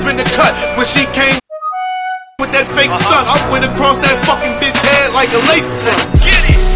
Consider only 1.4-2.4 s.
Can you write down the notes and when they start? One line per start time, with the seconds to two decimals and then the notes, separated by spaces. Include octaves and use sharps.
1.50 D#5
1.61 D#6
1.72 F#5